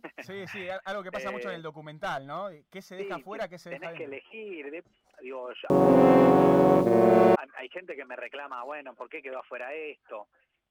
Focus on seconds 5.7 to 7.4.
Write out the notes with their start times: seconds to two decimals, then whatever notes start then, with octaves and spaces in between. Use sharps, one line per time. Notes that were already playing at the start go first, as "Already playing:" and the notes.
Already playing: E2 C#3 F#3
5.85 C4
6.84 A#2 F#3 A3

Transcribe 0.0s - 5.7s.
Sí, sí, algo que pasa mucho en el eh, documental, ¿no? ¿Qué se deja afuera, qué se deja Tenés que elegir, digo,